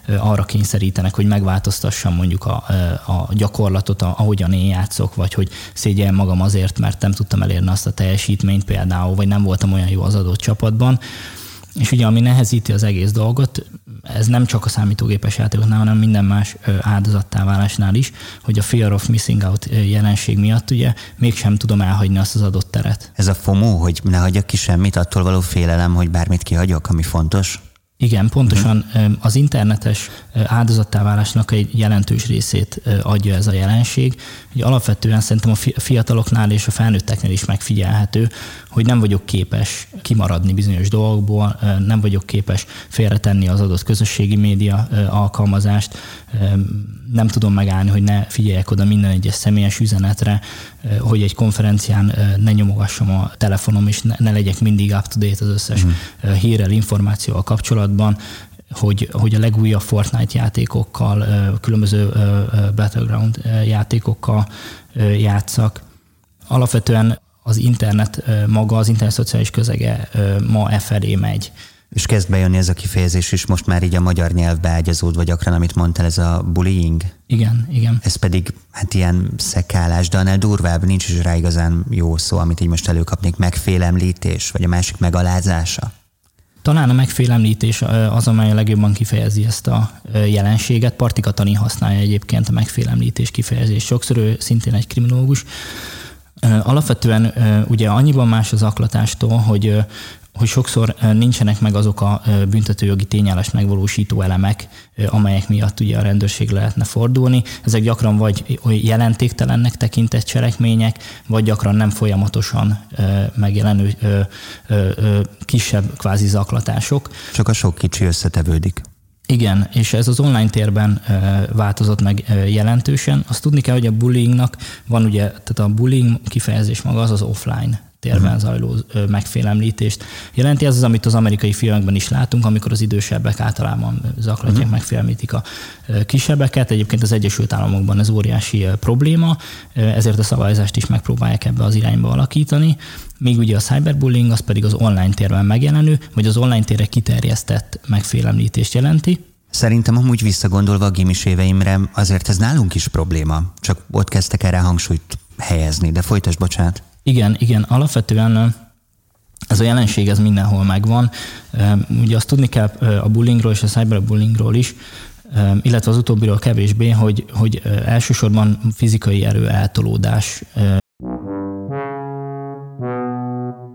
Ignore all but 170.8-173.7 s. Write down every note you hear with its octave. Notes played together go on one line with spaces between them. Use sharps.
B1
G2
C#3
B2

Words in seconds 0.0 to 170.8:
arra kényszerítenek, hogy megváltoztassam mondjuk a, a gyakorlatot, ahogyan én játszok, vagy hogy szégyeljem magam azért, mert nem tudtam elérni azt a teljesítményt például, vagy nem voltam olyan jó az adott csapatban. És ugye ami nehezíti az egész dolgot, ez nem csak a számítógépes játékoknál, hanem minden más áldozattá válásnál is, hogy a fear of missing out jelenség miatt ugye mégsem tudom elhagyni azt az adott teret. Ez a FOMO, hogy ne hagyjak ki semmit, attól való félelem, hogy bármit kihagyok, ami fontos? Igen, pontosan az internetes áldozattá válásnak egy jelentős részét adja ez a jelenség. Ugye alapvetően szerintem a fiataloknál és a felnőtteknél is megfigyelhető, hogy nem vagyok képes kimaradni bizonyos dolgokból, nem vagyok képes félretenni az adott közösségi média alkalmazást, nem tudom megállni, hogy ne figyeljek oda minden egyes személyes üzenetre, hogy egy konferencián ne nyomogassam a telefonom, és ne, ne legyek mindig up-to-date az összes uh-huh. hírrel, információval kapcsolatban, hogy, hogy a legújabb Fortnite játékokkal, különböző Battleground játékokkal játszak. Alapvetően az internet maga, az internet szociális közege ma e felé megy. És kezd bejönni ez a kifejezés is most már így a magyar nyelvbe ágyazódva gyakran, amit mondtál, ez a bullying. Igen, igen. Ez pedig hát ilyen szekálás, de annál durvább, nincs is rá igazán jó szó, amit így most előkapnék, megfélemlítés, vagy a másik megalázása. Talán a megfélemlítés az, amely a legjobban kifejezi ezt a jelenséget. Parti Katalin használja egyébként a megfélemlítés kifejezést. Sokszor ő szintén egy kriminológus. Alapvetően ugye annyiban más az aklatástól, hogy hogy sokszor nincsenek meg azok a büntetőjogi tényállást megvalósító elemek, amelyek miatt ugye a rendőrség lehetne fordulni. Ezek gyakran vagy jelentéktelennek tekintett cselekmények, vagy gyakran nem folyamatosan megjelenő kisebb kvázi zaklatások. Csak a sok kicsi összetevődik. Igen, és ez az online térben változott meg jelentősen. Azt tudni kell, hogy a bullyingnak van ugye, tehát a bullying kifejezés maga az az offline térben uh-huh. zajló megfélemlítést jelenti. Ez az, amit az amerikai filmekben is látunk, amikor az idősebbek általában zaklatják, uh-huh. megfélemlítik a kisebbeket. Egyébként az Egyesült Államokban ez óriási probléma, ezért a szabályozást is megpróbálják ebbe az irányba alakítani. Míg ugye a cyberbullying az pedig az online térben megjelenő, vagy az online térre kiterjesztett megfélemlítést jelenti. Szerintem amúgy visszagondolva a gimis éveimre, azért ez nálunk is probléma. Csak ott kezdtek erre hangsúlyt helyezni, de folytas, bocsánat. Igen, igen, alapvetően ez a jelenség ez mindenhol megvan. Ugye azt tudni kell a bullyingról és a cyberbullyingról is, illetve az utóbbiról kevésbé, hogy, hogy elsősorban fizikai erő eltolódás